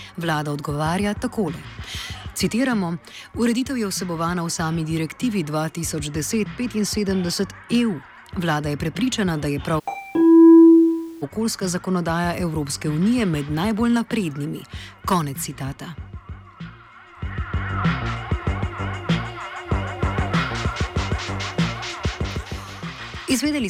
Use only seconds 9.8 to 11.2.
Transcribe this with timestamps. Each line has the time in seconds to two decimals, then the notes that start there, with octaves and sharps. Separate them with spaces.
9.87 G5
10.15 E4